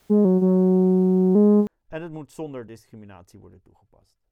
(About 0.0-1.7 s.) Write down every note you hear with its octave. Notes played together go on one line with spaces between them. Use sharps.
G#3
F#3
F#3
G#3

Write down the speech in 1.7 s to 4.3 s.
En het moet zonder discriminatie worden toegepast.